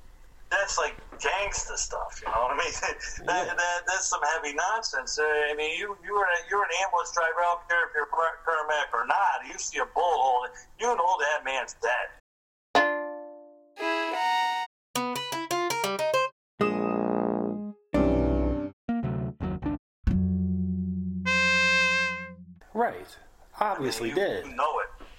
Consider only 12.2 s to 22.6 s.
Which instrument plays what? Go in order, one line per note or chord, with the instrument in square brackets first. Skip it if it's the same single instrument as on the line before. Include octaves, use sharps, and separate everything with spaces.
[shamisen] D4 F4
[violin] E4 G#4
F#5 A#5
[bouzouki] B3
B4
E4
F4
A#4
G3
D#4
C5
[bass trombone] A#1 [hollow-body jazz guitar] G#3 [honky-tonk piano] G#4 D#6 E7
[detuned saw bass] B1 [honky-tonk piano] G2 C3 C#4 [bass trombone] E3 [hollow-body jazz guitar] D4
[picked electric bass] A#3
D2 C3 F#3 A3
F#1 D#2 B2 F#3
G#1 C#2 D4
[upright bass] F2 F#3
[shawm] C5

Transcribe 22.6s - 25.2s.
Right. Obviously you, dead. You know it.